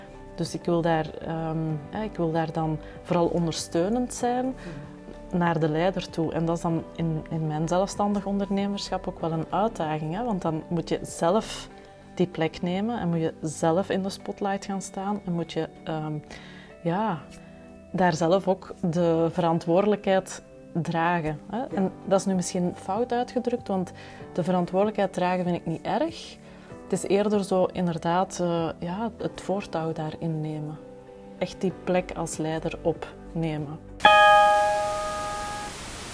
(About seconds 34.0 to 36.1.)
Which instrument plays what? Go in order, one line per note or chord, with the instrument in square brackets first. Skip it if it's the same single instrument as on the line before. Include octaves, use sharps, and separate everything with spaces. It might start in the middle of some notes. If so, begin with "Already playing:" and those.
[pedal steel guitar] D#5 G#5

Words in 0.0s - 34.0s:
Dus ik wil daar, ehm, hè, ik wil daar dan vooral ondersteunend zijn naar de leider toe. En dat is dan in, in mijn zelfstandig ondernemerschap ook wel een uitdaging. Hè? Want dan moet je zelf die plek nemen en moet je zelf in de spotlight gaan staan en moet je ehm, ja, daar zelf ook de verantwoordelijkheid dragen. Hè? En dat is nu misschien fout uitgedrukt, want de verantwoordelijkheid dragen vind ik niet erg. Het is eerder zo inderdaad eh, ja, het voortouw daarin nemen. Echt die plek als leider opnemen.